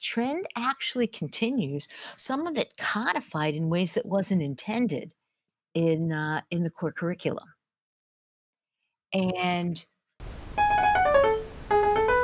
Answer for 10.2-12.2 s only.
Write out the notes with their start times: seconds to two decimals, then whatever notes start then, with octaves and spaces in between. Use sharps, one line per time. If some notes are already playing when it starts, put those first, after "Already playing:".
10.58 G#5
10.70 G#5
10.78 F#5
10.83 G#5
10.95 F#5
11.05 D5
11.14 C#5
11.24 A4
11.71 G#4
11.83 G#4
11.96 A4
12.08 B4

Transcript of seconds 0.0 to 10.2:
trend actually continues, some of it codified in ways that wasn't intended in, uh, in the core curriculum. And